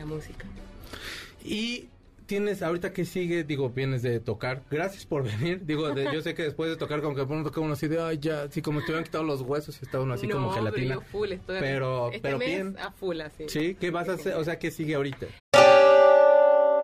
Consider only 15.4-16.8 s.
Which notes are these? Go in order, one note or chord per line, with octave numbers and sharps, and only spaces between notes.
C#4 D4 G4